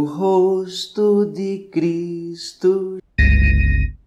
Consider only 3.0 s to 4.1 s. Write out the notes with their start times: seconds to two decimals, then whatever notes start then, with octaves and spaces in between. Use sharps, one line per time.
3.18 G1 C#2 A#6 D#7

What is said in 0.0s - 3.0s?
rosto de Cristo